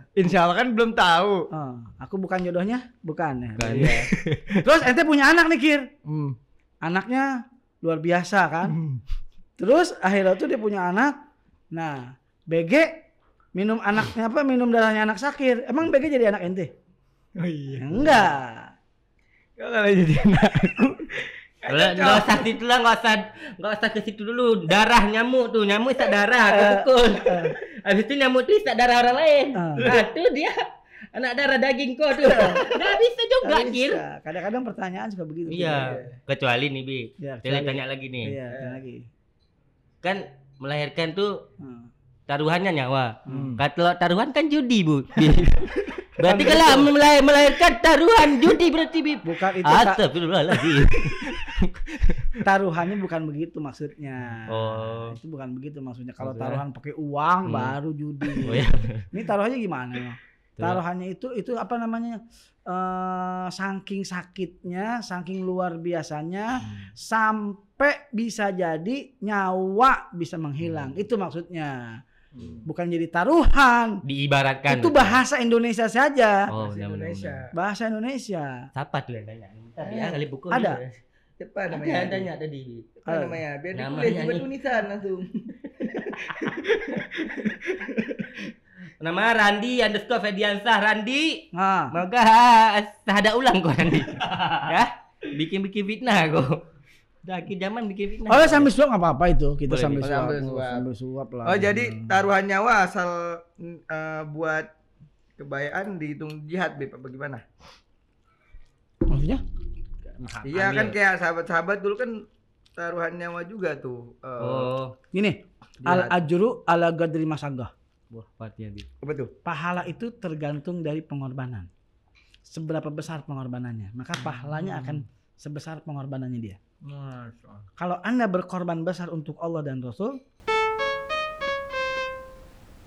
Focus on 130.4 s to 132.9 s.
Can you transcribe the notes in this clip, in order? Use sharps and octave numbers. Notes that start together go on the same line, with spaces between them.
A4
C#5
D#5
C#5
C5